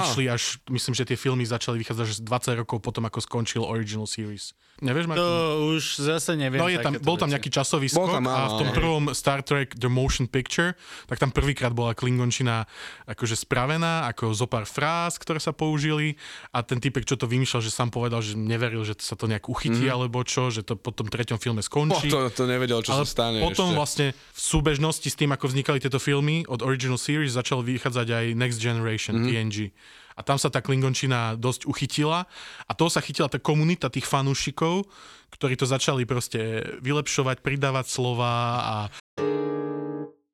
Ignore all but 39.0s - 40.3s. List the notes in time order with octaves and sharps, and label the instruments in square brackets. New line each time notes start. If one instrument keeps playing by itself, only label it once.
[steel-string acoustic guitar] D#2 D3 D#4 G#4 D5